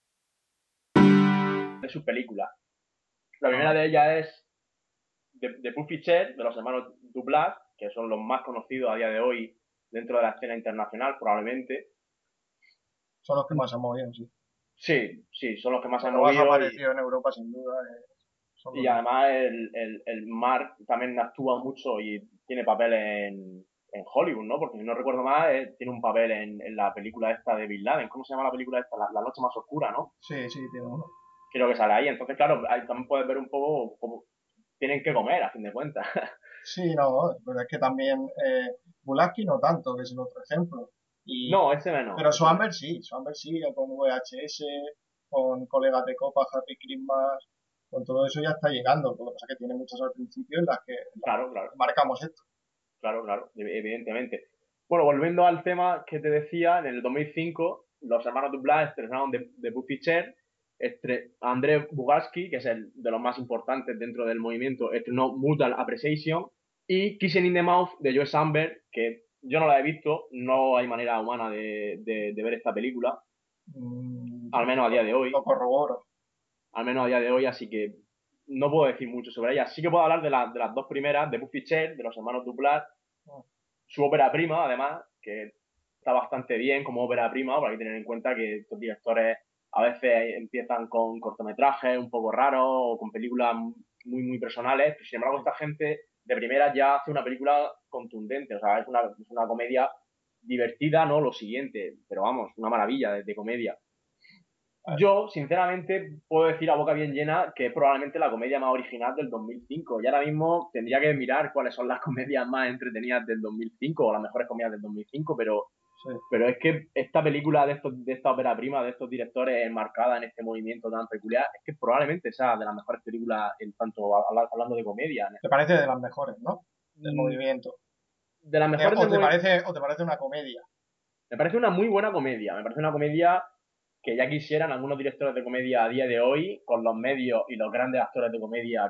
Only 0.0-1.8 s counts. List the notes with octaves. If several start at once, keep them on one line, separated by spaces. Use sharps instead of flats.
D3 G3